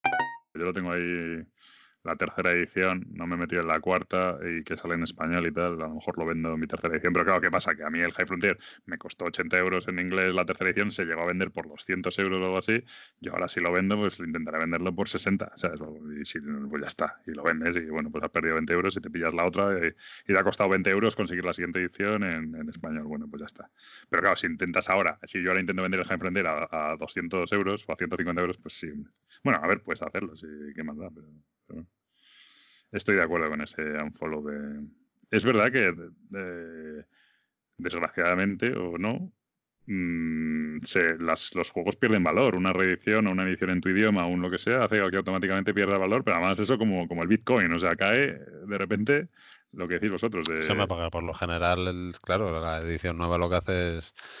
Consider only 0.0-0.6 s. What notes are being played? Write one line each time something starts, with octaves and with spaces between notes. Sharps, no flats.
G5
F#5
A#5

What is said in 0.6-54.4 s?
Yo lo tengo ahí la tercera edición, no me he metido en la cuarta y que sale en español y tal, a lo mejor lo vendo en mi tercera edición, pero claro, ¿qué pasa? Que a mí el High Frontier me costó 80 euros en inglés la tercera edición, se llegó a vender por 200 euros o algo así, yo ahora si lo vendo, pues intentaré venderlo por 60, ¿sabes? Y si, pues ya está, y lo vendes y bueno, pues has perdido 20 euros y te pillas la otra y, te ha costado 20 euros conseguir la siguiente edición en, español, bueno, pues ya está. Pero claro, si intentas ahora, si yo ahora intento vender el High Frontier a, 200 euros o a 150 euros, pues sí. Bueno, a ver, puedes hacerlo, sí, qué más da, pero Estoy de acuerdo con ese unfollow de... Es verdad que desgraciadamente o no, mm, se, las, los juegos pierden valor. Una reedición o una edición en tu idioma o un lo que sea hace que automáticamente pierda valor, pero además eso como, como el Bitcoin, o sea, cae de repente lo que decís vosotros. De... Se me apaga. Por lo general, el, claro, la edición nueva lo que hace es,